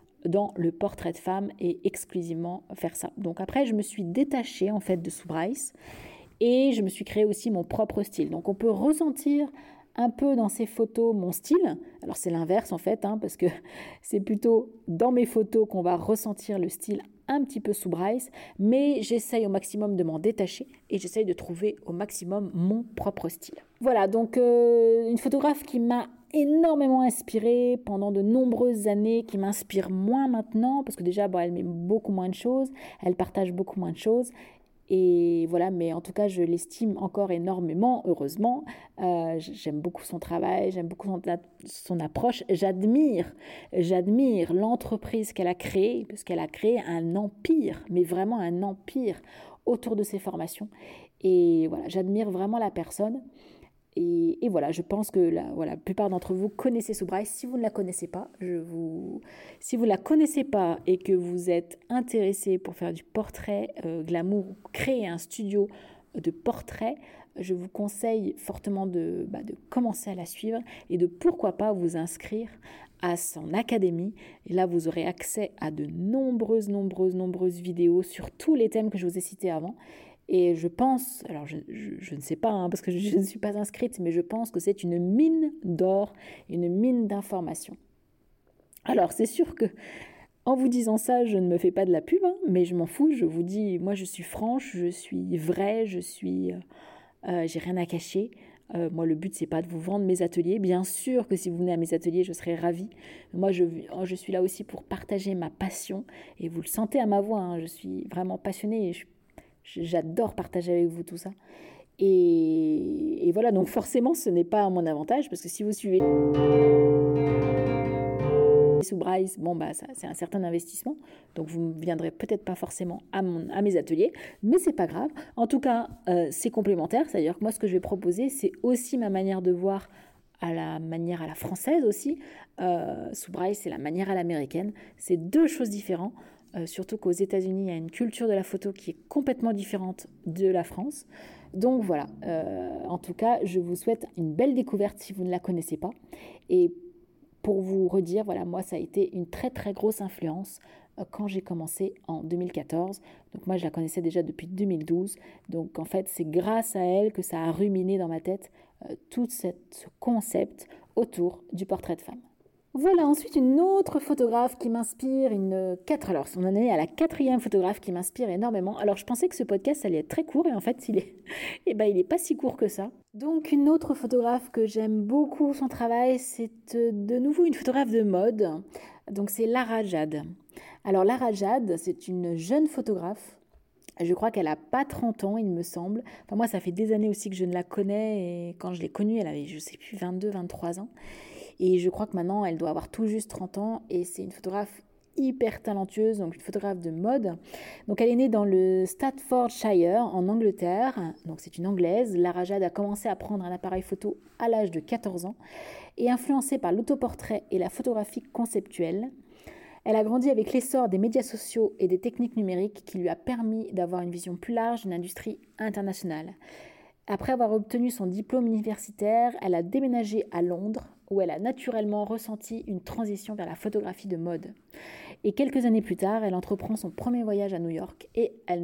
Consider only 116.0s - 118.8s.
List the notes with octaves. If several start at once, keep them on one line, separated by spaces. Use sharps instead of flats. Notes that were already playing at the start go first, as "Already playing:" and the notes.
Already playing: D2 C3 A#3 C4 D4
D2 C3 D4
C4
A#3
C4
A#3
C2 A#2 C4
C4
C4
A#3
A#3
D2 D3 C4